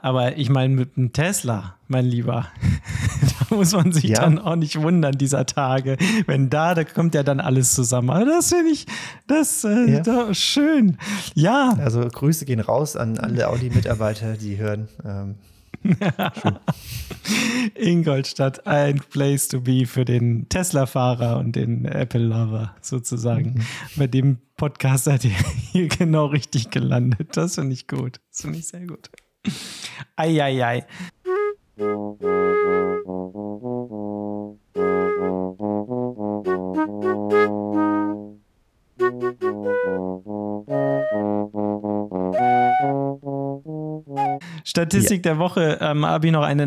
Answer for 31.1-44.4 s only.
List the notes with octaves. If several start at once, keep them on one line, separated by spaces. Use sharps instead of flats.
F#4
G#4
G#2 G#4
F#2 G#4
F#2
F#2
G#2
B2
G#2
F#2 G#4
F#2
G#2
B2
G#2
F#2 F#4
D#4
G#2
F#4
G#4
D#4
B2 F#4
F#4
G#2 F#4
B4
F#2
G#2
C#3 D#5
G#2
G#2
G#2
F#2
D#5
B2 F#5
C#3
C#3
D#3
C#3
G#5
F#5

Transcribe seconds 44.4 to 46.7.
Statistik ja. der Woche ähm, habe ich noch eine